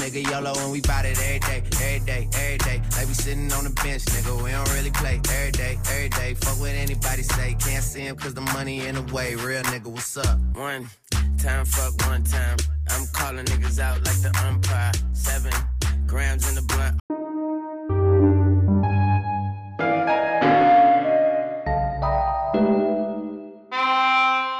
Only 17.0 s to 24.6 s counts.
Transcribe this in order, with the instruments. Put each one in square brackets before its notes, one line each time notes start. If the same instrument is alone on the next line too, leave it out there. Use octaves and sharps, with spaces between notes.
[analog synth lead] D#4
[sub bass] F#2 [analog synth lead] G4
[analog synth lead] D4
G3
[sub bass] G2 [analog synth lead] G#5
[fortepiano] E3 F5 [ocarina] D5
[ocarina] D#5 [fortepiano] G#5 A#5
[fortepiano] B2 D3 C#4 [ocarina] F5
[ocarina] D#5
[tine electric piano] B1 C#3 F5 A5 A#6
D5 E5 G5 A#5 B5 D#6
G#3 A3 D#4 G4 B4 E5
[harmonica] C4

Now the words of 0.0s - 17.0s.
nigga. YOLO, and we bout it every day, every day, every day. Like we sitting on the bench, nigga. We don't really play every day, every day. Fuck see him cause the money in the way. Real nigga, what's up? One time, fuck one time. I'm calling niggas out like the umpire. Seven grams in the blunt,